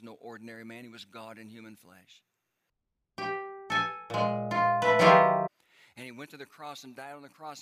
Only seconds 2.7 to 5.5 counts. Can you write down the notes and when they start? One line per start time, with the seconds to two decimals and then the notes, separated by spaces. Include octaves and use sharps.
3.18 G4
3.70 A4 G#5
4.10 A#2 G#3
4.51 F4
4.82 A3 B4
4.99 D#3 F#3 E4 F4 G4 G#4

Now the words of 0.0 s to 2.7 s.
no ordinary man, He was God in human flesh